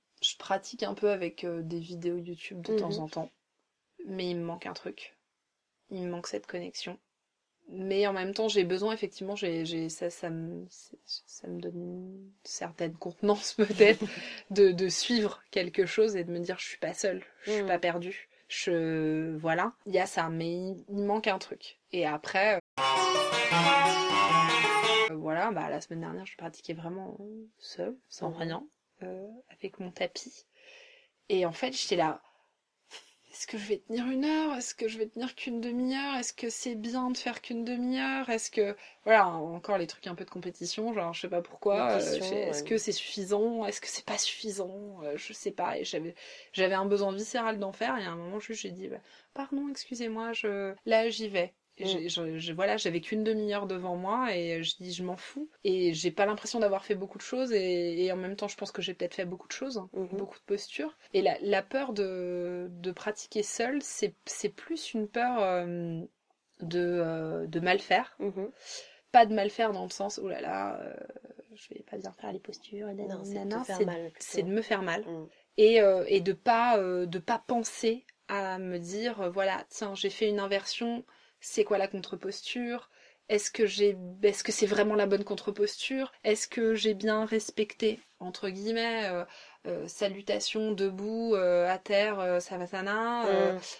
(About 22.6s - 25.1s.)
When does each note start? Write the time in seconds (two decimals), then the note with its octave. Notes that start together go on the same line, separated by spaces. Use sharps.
22.78 C3
22.96 F#4
23.15 D5
23.32 A#3
23.51 E3
23.64 C#4
23.85 F#4
24.10 G2
24.28 E3
24.48 A#3
24.64 G#4
24.83 A3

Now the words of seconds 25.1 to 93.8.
euh, voilà bah la semaine dernière je pratiquais vraiment seule sans mhm. rien euh, avec mon tapis et en fait j'étais là est-ce que je vais tenir une heure? Est-ce que je vais tenir qu'une demi-heure? Est-ce que c'est bien de faire qu'une demi-heure? Est-ce que voilà encore les trucs un peu de compétition, genre je sais pas pourquoi. Euh, est-ce que c'est suffisant? Est-ce que c'est pas suffisant? Euh, Je sais pas. Et j'avais j'avais un besoin viscéral d'en faire. Et à un moment juste j'ai dit bah, pardon, excusez-moi, je là j'y vais. Mm. Je, voilà, j'avais qu'une demi-heure devant moi et je dis je m'en fous. Et j'ai pas l'impression d'avoir fait beaucoup de choses et, en même temps je pense que j'ai peut-être fait beaucoup de choses, hein, mm-hmm. beaucoup de postures. Et la, la peur de, de pratiquer seule, c'est plus une peur euh, de, euh, de mal faire. Mm-hmm. Pas de mal faire dans le sens, oh là là, euh, je vais pas bien faire les postures. Non, c'est de, me faire mal. Mm. Et, et de pas de pas penser à me dire voilà tiens j'ai fait une inversion c'est quoi la contre-posture? Est-ce que j'ai, est-ce que c'est vraiment la bonne contre-posture? Est-ce que j'ai bien respecté entre guillemets euh, euh, salutation debout euh, à terre savasana